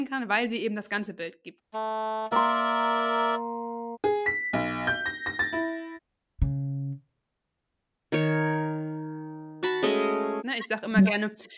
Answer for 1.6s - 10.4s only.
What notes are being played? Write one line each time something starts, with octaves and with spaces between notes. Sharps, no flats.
A3
A#3 A#4 D5 E5 C6
G#4
B6
B1
G6
A#6
A#6
A6
E4
C#3
D#3 A#4 C#5
F#4 A5 B5
G#3 A3 C#4 D#5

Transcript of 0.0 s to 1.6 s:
kann, weil sie eben das ganze Bild gibt.